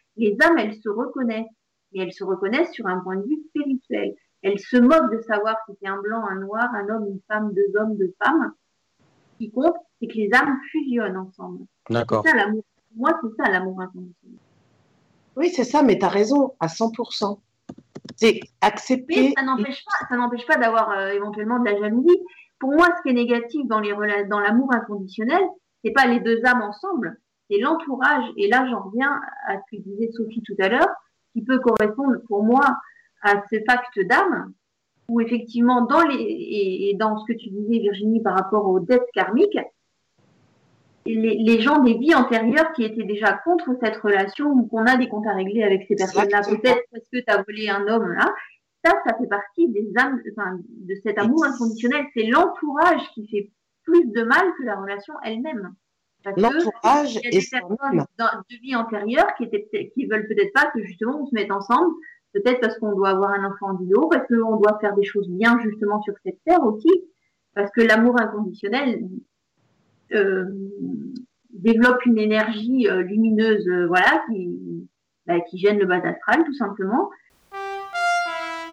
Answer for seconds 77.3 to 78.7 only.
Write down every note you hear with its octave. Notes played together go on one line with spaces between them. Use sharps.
G4
F5
E4